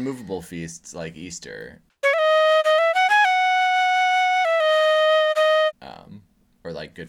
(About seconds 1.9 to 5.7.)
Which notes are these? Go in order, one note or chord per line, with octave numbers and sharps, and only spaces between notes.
C#5
E5
D#5
D#5
E5
F#5
G#5
F#5
E5
D#5
D#5